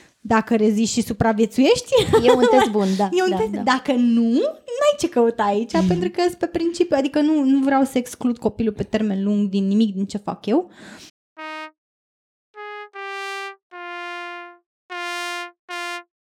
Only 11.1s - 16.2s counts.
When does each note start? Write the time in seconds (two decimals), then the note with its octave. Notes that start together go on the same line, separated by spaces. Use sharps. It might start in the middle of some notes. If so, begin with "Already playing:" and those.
11.38 D#4
12.56 G#4
12.96 G4
13.74 F4
14.91 F4
15.70 F4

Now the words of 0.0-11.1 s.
Dacă reziști și supraviețuiești, E un test bun, da. E un da, test. da. Dacă nu, n-ai ce căuta aici, mm. pentru că sunt pe principiu, adică nu, nu vreau să exclud copilul pe termen lung din nimic din ce fac eu.